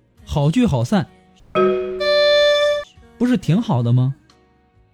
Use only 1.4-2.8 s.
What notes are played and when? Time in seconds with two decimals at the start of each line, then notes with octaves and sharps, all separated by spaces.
1.55 G3 F#4 B4
2.00 D5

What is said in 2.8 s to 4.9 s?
不是挺好的吗？